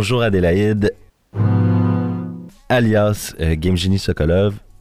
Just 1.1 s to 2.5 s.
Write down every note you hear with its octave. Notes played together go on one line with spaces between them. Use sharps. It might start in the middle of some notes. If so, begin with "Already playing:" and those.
G#2 B2 F3 B3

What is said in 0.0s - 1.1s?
Bonjour Adélaïde,